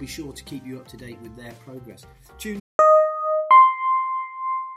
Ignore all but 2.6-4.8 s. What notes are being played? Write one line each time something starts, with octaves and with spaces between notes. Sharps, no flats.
D#5
C6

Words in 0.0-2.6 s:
be sure to keep you up to date with their progress. Tune